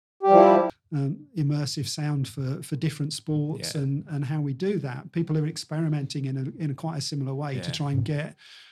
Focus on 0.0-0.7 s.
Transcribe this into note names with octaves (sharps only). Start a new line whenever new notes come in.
F3 G3 E4 G4